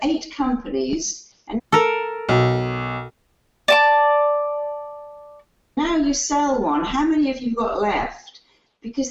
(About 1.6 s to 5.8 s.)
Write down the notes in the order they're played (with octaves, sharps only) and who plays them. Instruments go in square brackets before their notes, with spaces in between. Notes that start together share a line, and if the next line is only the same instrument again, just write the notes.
[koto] A4 A#4
[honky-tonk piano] B1
[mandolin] D5 A5 D6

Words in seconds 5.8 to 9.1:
now you sell one. How many have you got left? Because